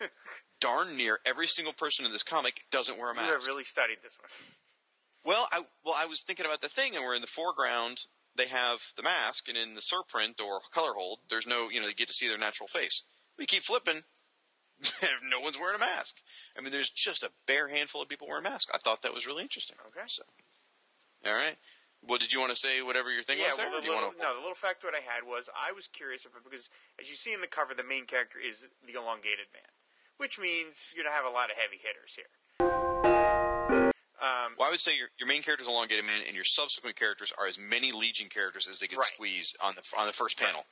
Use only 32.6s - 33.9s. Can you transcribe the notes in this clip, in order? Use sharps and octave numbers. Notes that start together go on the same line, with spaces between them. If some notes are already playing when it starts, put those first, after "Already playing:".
Already playing: F4 C5 G5
F4 A#4 D#5 G#5
C4 G4 A#4 C#5